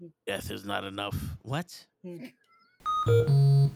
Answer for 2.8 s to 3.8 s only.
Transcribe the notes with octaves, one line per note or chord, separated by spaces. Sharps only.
D#6
A2 A#4
C#3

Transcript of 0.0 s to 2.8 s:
death is not enough. What? Hmm.